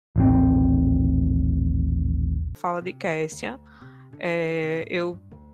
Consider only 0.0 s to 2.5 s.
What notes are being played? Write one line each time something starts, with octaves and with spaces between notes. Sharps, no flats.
D#1 A1 C4